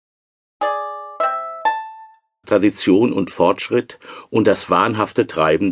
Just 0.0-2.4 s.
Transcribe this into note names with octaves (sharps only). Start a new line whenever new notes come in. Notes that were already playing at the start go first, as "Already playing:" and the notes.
G#4 D5
C4 E5
A5